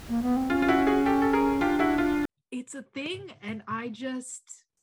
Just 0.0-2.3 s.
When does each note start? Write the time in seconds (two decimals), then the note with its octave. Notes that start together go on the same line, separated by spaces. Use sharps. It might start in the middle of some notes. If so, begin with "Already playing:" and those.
0.09 A#3
0.22 B3
0.36 C4
0.50 C#4 F4
0.62 F4
0.68 E4 F#4
0.87 F#4 G#4
1.06 G4 A4
1.22 A4
1.33 G#4 A#4
1.61 D4 F4 G4
1.79 E4 F#4
1.98 F4